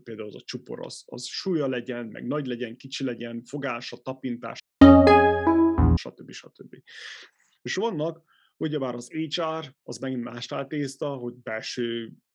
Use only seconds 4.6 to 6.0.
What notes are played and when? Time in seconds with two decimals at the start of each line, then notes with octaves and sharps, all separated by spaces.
4.81 F2 C#4 D#5
5.07 G#4 G#5 G#6
5.47 E4
5.78 A#1 E2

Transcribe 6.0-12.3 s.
stb. stb. És vannak, ugyebár az HR, az megint más tészta, hogy belső